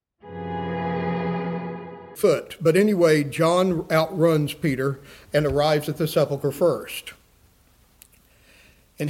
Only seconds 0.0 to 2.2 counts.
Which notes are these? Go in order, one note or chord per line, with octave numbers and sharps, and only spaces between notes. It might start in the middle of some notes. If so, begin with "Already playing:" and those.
F#2 C3 F3 A#3 G#4 B4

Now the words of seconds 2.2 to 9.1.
foot. But anyway, John outruns Peter and arrives at the sepulchre first. And